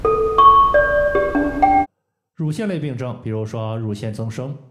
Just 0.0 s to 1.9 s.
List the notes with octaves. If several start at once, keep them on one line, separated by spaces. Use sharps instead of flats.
A4
C#6
D5
G4
D4
G5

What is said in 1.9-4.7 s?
乳腺类病症，比如说乳腺增生、